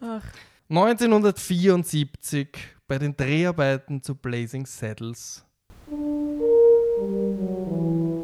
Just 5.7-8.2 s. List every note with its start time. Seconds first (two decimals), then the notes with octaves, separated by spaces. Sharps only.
5.90 D4
6.41 A#4
6.98 G3
7.37 F#3
7.67 E3